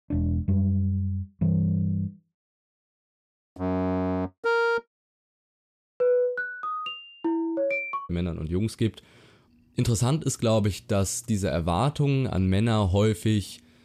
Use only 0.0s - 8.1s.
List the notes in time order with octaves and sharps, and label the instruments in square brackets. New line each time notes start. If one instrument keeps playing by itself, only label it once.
[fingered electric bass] E1 D4
F#2 G3
G2 E3
[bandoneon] F#2
A#4
[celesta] B4
F#6
D#6
F7
E4
C#5
D7
C#6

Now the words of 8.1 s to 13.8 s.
Männern und Jungs gibt. Interessant ist, glaube ich, dass diese Erwartungen an Männer häufig